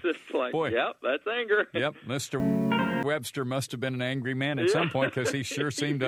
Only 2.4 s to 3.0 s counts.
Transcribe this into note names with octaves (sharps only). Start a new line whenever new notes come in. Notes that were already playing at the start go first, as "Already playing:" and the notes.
Already playing: C#3 F#3 A3
A#4
C#3 F3 A#3 C5